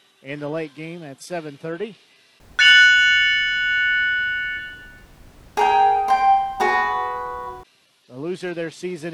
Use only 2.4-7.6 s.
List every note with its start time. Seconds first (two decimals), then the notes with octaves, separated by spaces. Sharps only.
2.59 F#6 A6 C#7 F7 F#7
5.57 G#4 A#4 G5
6.08 G5 C6
6.60 F#4 G#4 B4